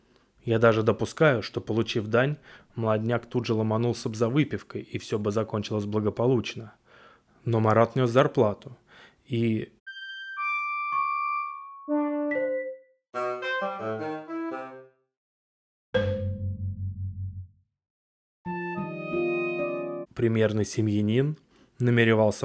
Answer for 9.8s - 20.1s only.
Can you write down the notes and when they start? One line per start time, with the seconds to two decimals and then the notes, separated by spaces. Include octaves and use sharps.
9.87 G6
10.37 D6
10.92 C#6
11.88 D4
12.31 C5 B6
13.14 B2
13.42 C5
13.62 G3
13.80 A2
13.99 D#3
14.28 E4
14.49 C3
15.94 F#1 G2 G#3 B4 C5
18.46 F3 A5
18.77 D#3 G3 D#5
19.11 B3 F4 G4
19.59 C#4 D5